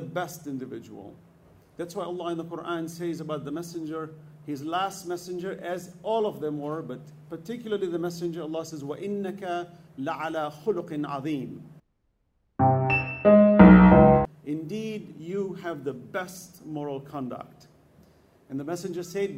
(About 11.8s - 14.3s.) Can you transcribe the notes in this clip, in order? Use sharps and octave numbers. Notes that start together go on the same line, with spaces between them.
C3
E7
G#3
B1
C#2